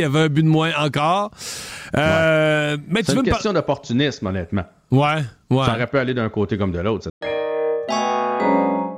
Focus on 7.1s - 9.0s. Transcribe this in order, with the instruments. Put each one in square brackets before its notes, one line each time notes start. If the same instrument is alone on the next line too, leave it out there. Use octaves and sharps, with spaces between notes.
[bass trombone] D#3 [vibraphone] A#4 [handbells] D5 [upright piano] G#6 C7 D7
[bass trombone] B2 [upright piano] A3 [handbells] E5 G#5 C#6 [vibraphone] G5
[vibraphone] F#3 C5 A#5 [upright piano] G#3 C#4 D4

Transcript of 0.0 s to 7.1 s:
avait un but de moins encore. Euh, mais C'est une question d'opportunisme, honnêtement. Ouais, ouais. Ça aurait pu aller d'un côté comme de l'autre.